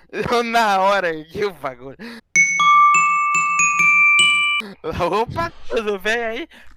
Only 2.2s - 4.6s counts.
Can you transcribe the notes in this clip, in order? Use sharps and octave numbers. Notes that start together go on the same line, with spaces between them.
C#7
D6
E7
E7
D#7
D7
F#7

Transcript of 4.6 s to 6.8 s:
Opa, tudo bem aí?